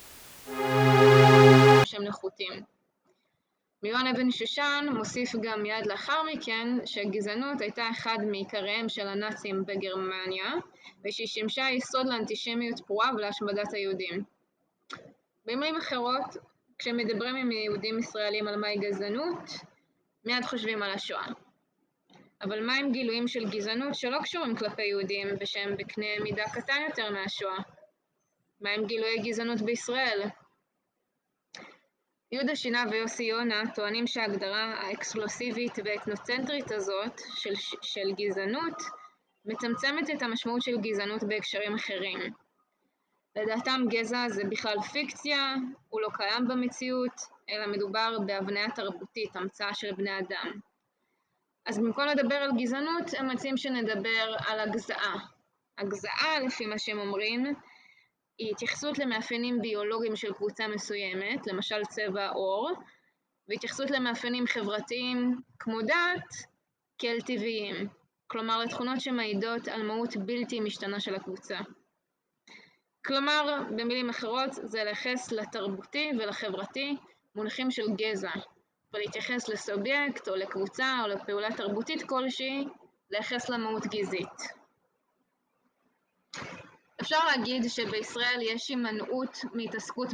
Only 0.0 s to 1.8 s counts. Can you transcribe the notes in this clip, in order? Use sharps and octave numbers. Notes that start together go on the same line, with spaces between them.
C3 G#4